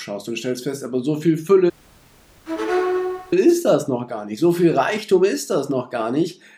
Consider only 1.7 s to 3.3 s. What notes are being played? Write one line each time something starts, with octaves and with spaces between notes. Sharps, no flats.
E4
A4
F#4